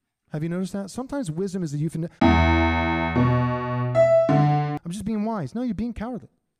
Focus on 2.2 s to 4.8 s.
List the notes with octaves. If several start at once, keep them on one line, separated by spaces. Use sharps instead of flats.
E2
B2
E5
D3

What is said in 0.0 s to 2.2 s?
Have you noticed that? Sometimes wisdom is a euphemism.